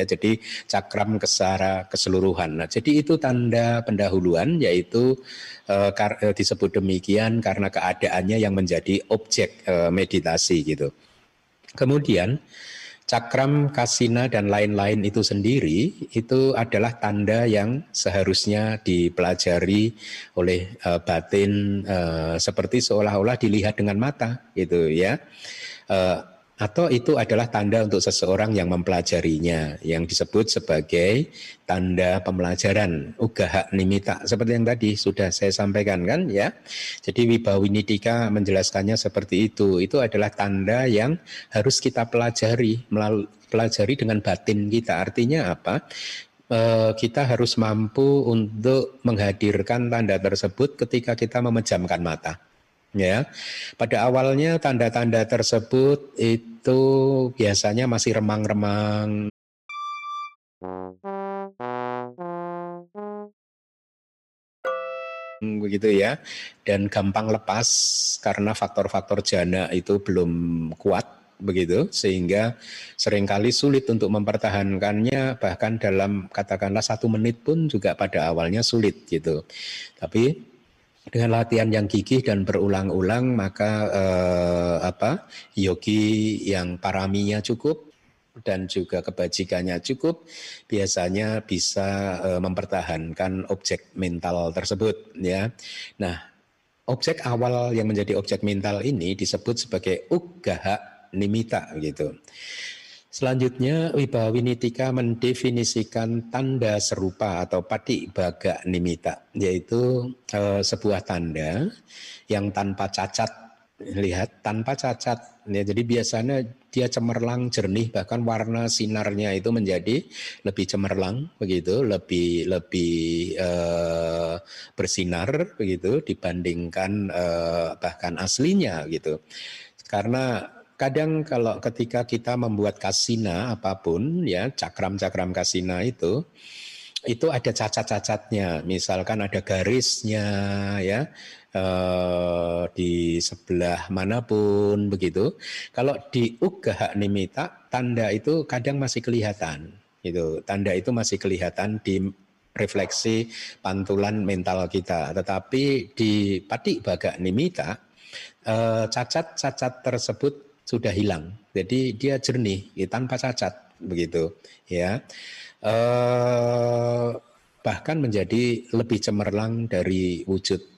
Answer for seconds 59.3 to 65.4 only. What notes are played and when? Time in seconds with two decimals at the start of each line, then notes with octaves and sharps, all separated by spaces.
59.69 D6
60.62 F#2
61.05 G3
61.60 B2
62.19 F3
62.95 G#3
64.65 C5 E5 D6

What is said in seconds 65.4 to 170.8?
begitu ya. Dan gampang lepas karena faktor-faktor jana itu belum kuat begitu. Sehingga sering kali sulit untuk mempertahankannya. Bahkan dalam katakanlah satu menit pun juga pada awalnya sulit gitu. Tapi dengan latihan yang gigih dan berulang-ulang maka eh, apa yogi yang paraminya cukup dan juga kebajikannya cukup, biasanya bisa e, mempertahankan objek mental tersebut ya. Nah, objek awal yang menjadi objek mental ini disebut sebagai ugaha nimita gitu. Selanjutnya Wibawinitika mendefinisikan tanda serupa atau pati baga nimita yaitu e, sebuah tanda yang tanpa cacat lihat tanpa cacat. Ya jadi biasanya dia cemerlang jernih bahkan warna sinarnya itu menjadi lebih cemerlang begitu. Lebih lebih uh, bersinar begitu dibandingkan uh, bahkan aslinya gitu. Karena kadang kalau ketika kita membuat kasina apa pun ya cakram-cakram kasina itu itu ada cacat-cacatnya, misalkan ada garisnya ya eh, di sebelah mana pun begitu. Kalau di ugaha nimita tanda itu kadang masih kelihatan Itu tanda itu masih kelihatan di refleksi pantulan mental kita. Tetapi di patik baga nimita eh, cacat-cacat tersebut sudah hilang. Jadi dia jernih tanpa cacat begitu ya. Eh, bahkan menjadi lebih cemerlang dari wujud